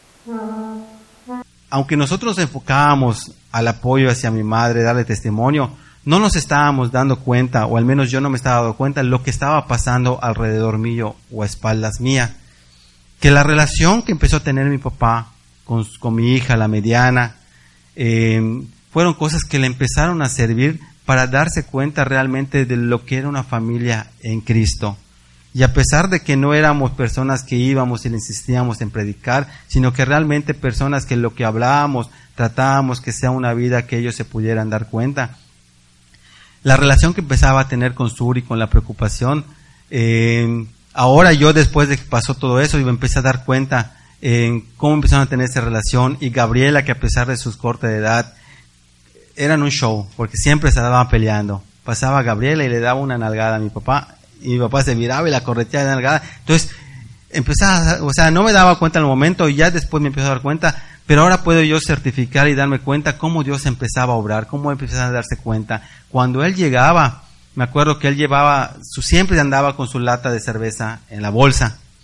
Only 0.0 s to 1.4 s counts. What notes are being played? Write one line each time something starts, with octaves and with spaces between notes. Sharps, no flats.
A#3
A3
G#3
A3
B3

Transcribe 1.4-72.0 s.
aunque nosotros nos enfocábamos al apoyo hacia mi madre, darle testimonio, no nos estábamos dando cuenta, o al menos yo no me estaba dando cuenta, lo que estaba pasando alrededor mío o a espaldas mía. Que la relación que empezó a tener mi papá con, con mi hija, la mediana, eh, fueron cosas que le empezaron a servir para darse cuenta realmente de lo que era una familia en Cristo. Y a pesar de que no éramos personas que íbamos y le insistíamos en predicar, sino que realmente personas que lo que hablábamos, tratábamos que sea una vida que ellos se pudieran dar cuenta, la relación que empezaba a tener con Suri, con la preocupación, eh, ahora yo después de que pasó todo eso, yo me empecé a dar cuenta en cómo empezaron a tener esa relación y Gabriela, que a pesar de sus cortes de edad, eran un show, porque siempre se estaban peleando. Pasaba Gabriela y le daba una nalgada a mi papá, y mi papá se miraba y la correteaba de nalgada. Entonces, empezaba, o sea, no me daba cuenta en el momento y ya después me empezó a dar cuenta, pero ahora puedo yo certificar y darme cuenta cómo Dios empezaba a obrar, cómo empezaba a darse cuenta. Cuando Él llegaba, me acuerdo que Él llevaba, siempre andaba con su lata de cerveza en la bolsa,